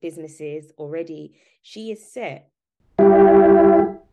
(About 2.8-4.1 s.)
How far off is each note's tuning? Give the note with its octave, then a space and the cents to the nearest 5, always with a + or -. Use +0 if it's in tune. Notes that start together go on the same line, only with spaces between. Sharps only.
G3 +0 E4 +30 G4 +0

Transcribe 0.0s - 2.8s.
businesses already. She is set